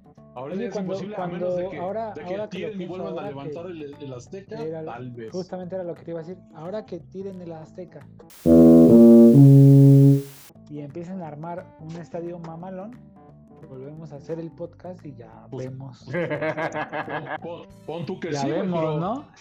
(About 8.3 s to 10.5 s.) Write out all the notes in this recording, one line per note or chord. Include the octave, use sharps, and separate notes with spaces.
E2
A#2
C#3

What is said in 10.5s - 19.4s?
y empiecen a armar un estadio mamalón, volvemos a hacer el podcast y ya Pues, vemos. Pon, pon- tú que Ya sí, vemos, pero, ¿no?